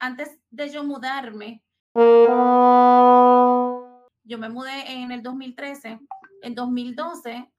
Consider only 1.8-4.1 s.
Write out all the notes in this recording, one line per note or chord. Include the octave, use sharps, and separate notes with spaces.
A#3
B3